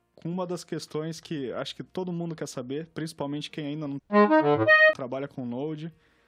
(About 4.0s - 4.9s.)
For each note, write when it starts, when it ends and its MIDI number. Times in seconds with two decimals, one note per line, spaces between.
4.12 4.24 56
4.29 4.40 63
4.41 4.54 50
4.55 4.63 45
4.67 4.89 75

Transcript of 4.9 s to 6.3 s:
trabalha com Node,